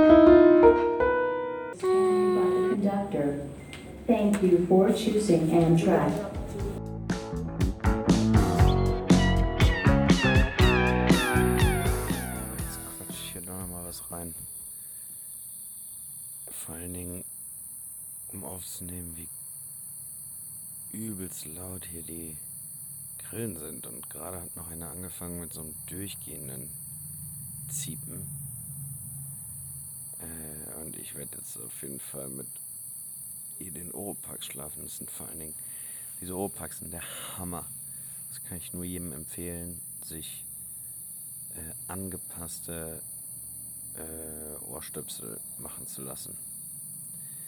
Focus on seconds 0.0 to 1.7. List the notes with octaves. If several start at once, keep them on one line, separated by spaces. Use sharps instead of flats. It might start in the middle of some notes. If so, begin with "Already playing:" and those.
Already playing: D#4
E4
F4
A#4
B4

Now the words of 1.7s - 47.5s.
Thank you for choosing Amtrak. Rein. Vor allen Dingen, um aufzunehmen, wie übelst laut hier die Grillen sind. Und gerade hat noch einer angefangen mit so einem durchgehenden Ziepen. Äh, und ich werde jetzt auf jeden Fall mit ihr den Oropax schlafen. Das sind vor allen Dingen, diese Oropax sind der Hammer. Das kann ich nur jedem empfehlen, sich äh, angepasste äh, Ohrstöpsel machen zu lassen.